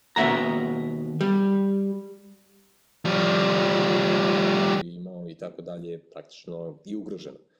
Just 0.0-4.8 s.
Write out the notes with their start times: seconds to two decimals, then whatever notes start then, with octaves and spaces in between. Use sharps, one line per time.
0.16 D#2 B2 E4 E5 F#5 A#5
1.21 G3
3.05 F3 G3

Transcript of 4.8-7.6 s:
i imao i tako dalje praktično i ugroženo